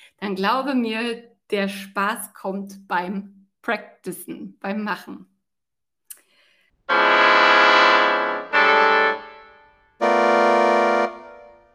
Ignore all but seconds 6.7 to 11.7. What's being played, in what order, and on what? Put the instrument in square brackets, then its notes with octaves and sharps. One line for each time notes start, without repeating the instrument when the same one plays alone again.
[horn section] F3 G#3 B3 C#4 D4 E4
A2 G3 G#3 D4 A4
[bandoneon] A3 B3 F4 A#4 D5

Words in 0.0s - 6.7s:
dann glaube mir, der Spaß kommt beim Practicen, beim Machen.